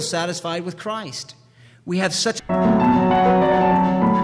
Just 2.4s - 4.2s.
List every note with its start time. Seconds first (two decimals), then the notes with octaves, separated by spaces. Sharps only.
2.49 F#3 E5
2.65 A2
2.80 B2 A5
2.95 F#3
3.10 F#3 F#5
3.25 F#3 B4
3.41 F#3 D5
3.52 F#5
3.57 F#3 A5
3.71 F#3 A5
3.88 F#3
4.02 A2 B5